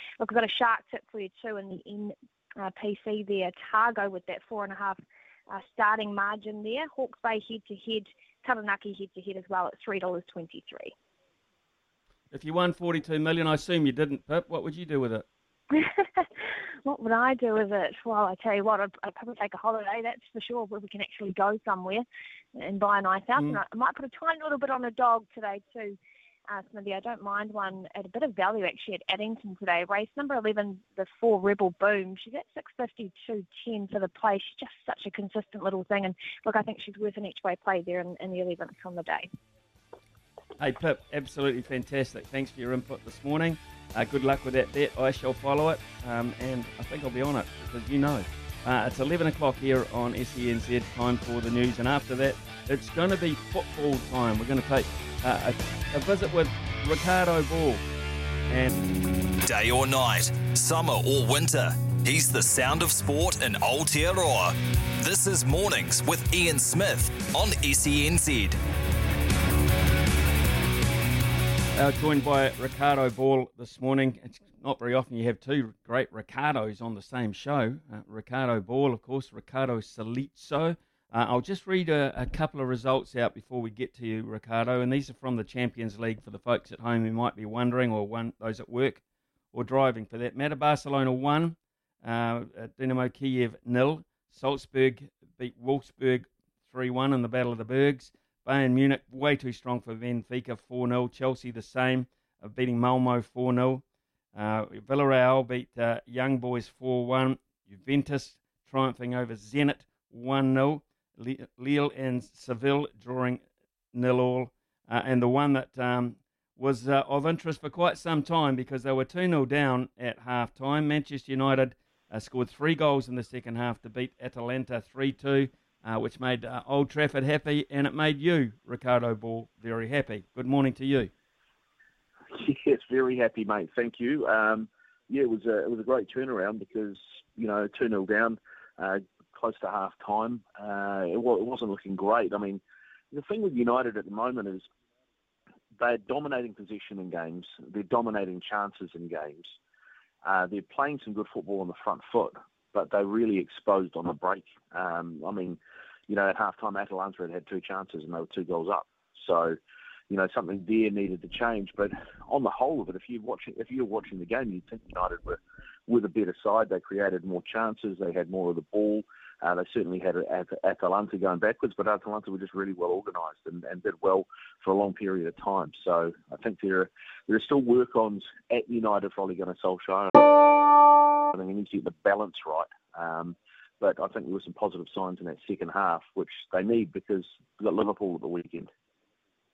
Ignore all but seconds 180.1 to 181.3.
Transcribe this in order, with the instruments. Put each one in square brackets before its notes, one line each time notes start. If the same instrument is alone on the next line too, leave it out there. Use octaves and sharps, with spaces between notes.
[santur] D4 D5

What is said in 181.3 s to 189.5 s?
I think he needs to get the balance right. Um, but I think there were some positive signs in that second half, which they need because they've got Liverpool at the weekend.